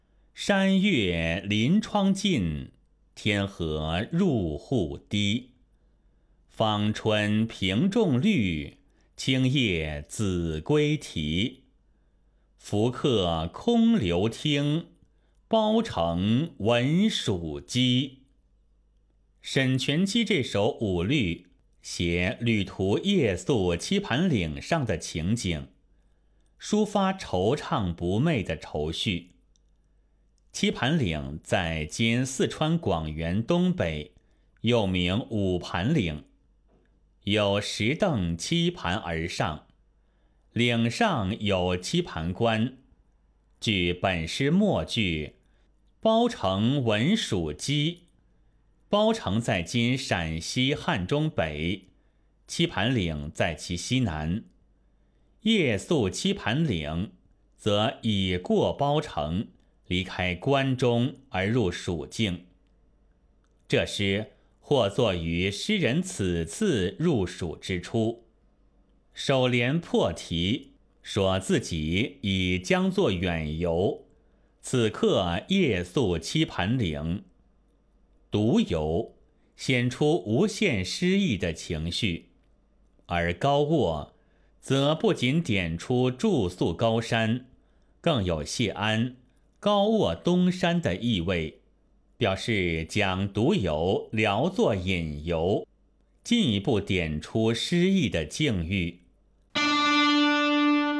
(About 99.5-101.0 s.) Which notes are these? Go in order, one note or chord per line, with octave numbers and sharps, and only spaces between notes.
D4 D5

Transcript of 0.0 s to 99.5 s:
山月临窗近，天河入户低。芳春平种绿，青叶子规啼。浮客空留听，包城闻属鸡。沈佺期这首五律，写旅途夜宿棋盘岭上的情景，抒发惆怅不寐的愁绪。棋盘岭在今四川广元东北，又名五盘岭，有石凳棋盘而上，岭上有棋盘关。据本诗末句“包城文属鸡”，包城在今陕西汉中北，棋盘岭在其西南。夜宿棋盘岭，则已过包城。离开关中而入蜀境。这诗或作于诗人此次入蜀之初。首联破题，说自己已将作远游，此刻夜宿棋盘岭，独游，显出无限诗意的情绪；而高卧，则不仅点出住宿高山，更有谢安。高卧东山的意味，表示将独游聊作引游，进一步点出诗意的境遇。